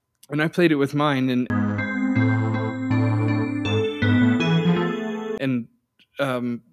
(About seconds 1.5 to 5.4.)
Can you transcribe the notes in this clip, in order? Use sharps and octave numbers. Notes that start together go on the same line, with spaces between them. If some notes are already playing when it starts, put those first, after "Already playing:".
Already playing: G#2 G#3 B3
C4
A2 C4
C4
A2 D4
D4
G#2 A4
G#2 B3
A2
E3 G#4
F3
A3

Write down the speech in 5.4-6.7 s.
and um,